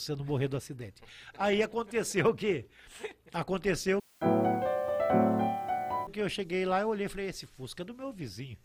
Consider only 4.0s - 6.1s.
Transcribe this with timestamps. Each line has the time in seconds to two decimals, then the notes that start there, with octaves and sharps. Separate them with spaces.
4.21 A2 F#3 B3 E4 G5
4.45 F#5
4.62 C5
4.65 D5
4.88 D5
5.00 E5
5.09 A2 F#3 A3 C4 F#5
5.39 G5
5.68 F#5
5.90 B5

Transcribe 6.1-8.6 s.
que eu cheguei lá e olhei e falei, esse Fusca é do meu vizinho.